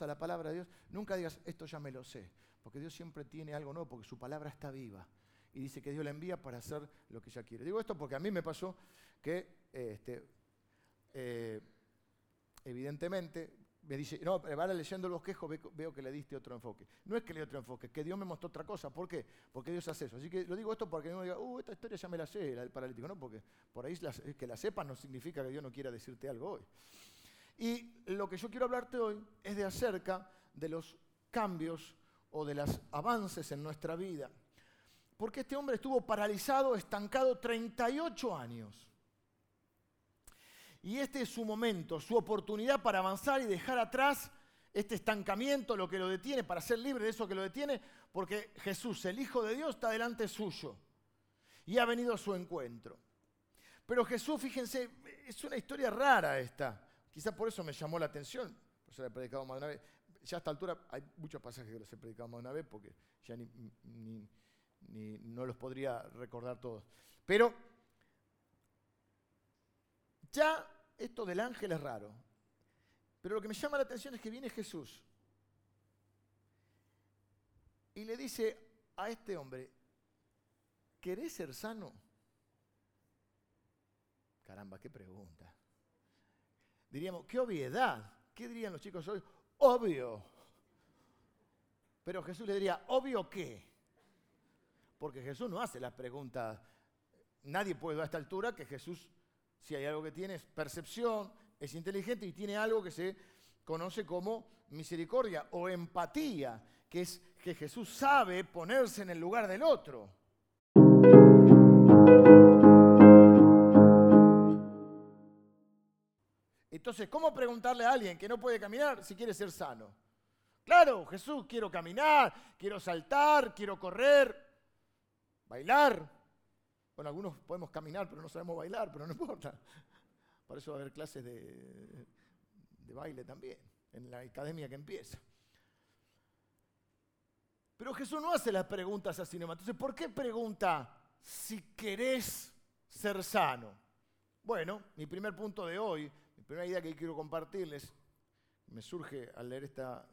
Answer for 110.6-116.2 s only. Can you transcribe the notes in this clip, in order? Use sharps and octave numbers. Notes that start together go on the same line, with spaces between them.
C3 D#3 G3
B4
C3 D#3 G3 G#4
C3 D#3 G3
G#2 D#3 G#3
B4
G#2 D#3 G#3 B4
G#2 D#3 G#3
G#2 D#3 G#3 C5
G#2 D#3 G#3
G#2 D#3 G#3
D#3 G#3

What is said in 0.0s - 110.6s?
a la palabra de Dios, nunca digas, esto ya me lo sé, porque Dios siempre tiene algo nuevo, porque su palabra está viva. Y dice que Dios la envía para hacer lo que ella quiere. Digo esto porque a mí me pasó que, este, eh, evidentemente, me dice, no, ahora leyendo los quejos veo que le diste otro enfoque. No es que le di otro enfoque, es que Dios me mostró otra cosa. ¿Por qué? Porque Dios hace eso. Así que lo digo esto porque no diga, uh, esta historia ya me la sé, la del paralítico. No, porque por ahí que la sepas no significa que Dios no quiera decirte algo hoy. Y lo que yo quiero hablarte hoy es de acerca de los cambios o de los avances en nuestra vida. Porque este hombre estuvo paralizado, estancado 38 años. Y este es su momento, su oportunidad para avanzar y dejar atrás este estancamiento, lo que lo detiene, para ser libre de eso que lo detiene, porque Jesús, el Hijo de Dios, está delante suyo y ha venido a su encuentro. Pero Jesús, fíjense, es una historia rara esta. Quizás por eso me llamó la atención. Por eso he predicado más de una vez. Ya a esta altura hay muchos pasajes que los he predicado más de una vez porque ya no los podría recordar todos. Pero ya esto del ángel es raro. Pero lo que me llama la atención es que viene Jesús y le dice a este hombre, ¿querés ser sano? Caramba, qué pregunta. Diríamos, qué obviedad. ¿Qué dirían los chicos hoy? Obvio. Pero Jesús le diría, ¿obvio qué? Porque Jesús no hace las preguntas. Nadie puede a esta altura que Jesús si hay algo que tiene es percepción, es inteligente y tiene algo que se conoce como misericordia o empatía, que es que Jesús sabe ponerse en el lugar del otro.